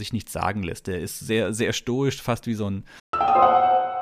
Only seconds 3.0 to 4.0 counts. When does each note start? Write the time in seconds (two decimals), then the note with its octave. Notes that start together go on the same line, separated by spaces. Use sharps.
3.13 E6
3.20 G5
3.28 D#6
3.35 C5
3.42 F#5